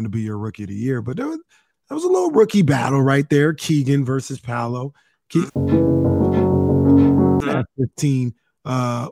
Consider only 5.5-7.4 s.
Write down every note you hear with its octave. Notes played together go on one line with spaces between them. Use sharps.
F#1
E3
F#1
F#1
F#3
F#3
F#1
F#1
F#2
F#2
F#3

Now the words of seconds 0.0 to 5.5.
to be your rookie of the year. But there was, there was a little rookie battle right there. Keegan versus Paolo. Keegan